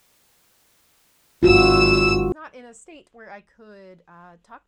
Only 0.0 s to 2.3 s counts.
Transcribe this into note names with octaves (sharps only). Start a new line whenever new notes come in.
G#1 F4 F#4 E6